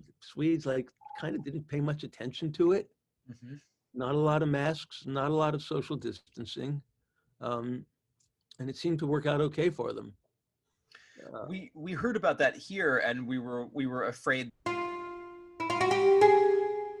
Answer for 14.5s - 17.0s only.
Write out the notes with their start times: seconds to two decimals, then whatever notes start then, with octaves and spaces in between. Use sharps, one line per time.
14.66 F4
15.60 E4
15.70 F4
15.81 F#4
15.91 G4
16.21 G#4